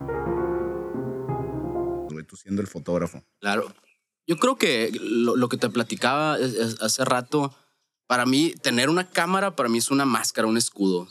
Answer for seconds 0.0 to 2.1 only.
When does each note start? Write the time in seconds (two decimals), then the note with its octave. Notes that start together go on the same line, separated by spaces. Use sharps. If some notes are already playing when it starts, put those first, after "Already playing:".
Already playing: C#2
0.08 A#4
0.14 G#4
0.26 F3
0.37 F#4
0.61 G#3
0.94 C3
1.28 C#2 G#4
1.53 D#4
1.64 F3
1.75 F4